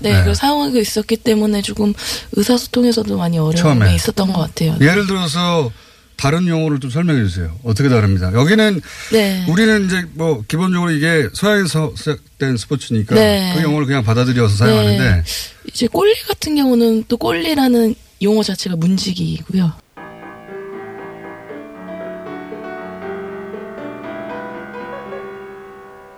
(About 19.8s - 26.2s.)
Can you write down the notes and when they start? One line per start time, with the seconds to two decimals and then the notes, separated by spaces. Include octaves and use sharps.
19.97 A1
20.22 A1
20.48 G3
20.73 A2
20.98 A1
21.24 A1
21.49 A3 D4
21.75 F#2
21.88 E4
22.01 F#3
22.26 D3 F#4
22.52 A3
22.64 F#4
22.77 F#2
23.01 C#2 G4
23.28 C#2
23.53 A3
23.78 B2 D4
24.03 C#2 E4
24.29 C#2 B4
24.54 C#2
24.74 B4
24.80 C#2
24.93 C#5
25.06 G3
25.12 C#5